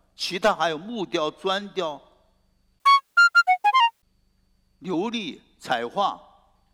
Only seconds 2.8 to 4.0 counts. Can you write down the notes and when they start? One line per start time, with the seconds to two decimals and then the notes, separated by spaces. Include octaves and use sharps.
2.86 C#6
3.17 F6
3.35 F6
3.47 F#5
3.64 G#5
3.73 C6
3.80 A#5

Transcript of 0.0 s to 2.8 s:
其他还有木雕、砖雕、